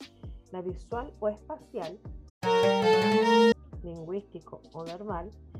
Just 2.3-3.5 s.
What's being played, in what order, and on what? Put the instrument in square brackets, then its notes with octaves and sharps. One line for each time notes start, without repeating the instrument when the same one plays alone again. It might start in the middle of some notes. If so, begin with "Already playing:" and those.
[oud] F#3 [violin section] A#4
[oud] G3
[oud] F3 [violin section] A4
[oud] F#3
G#3
A3
[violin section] A#4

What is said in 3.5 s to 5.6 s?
lingüístico o verbal,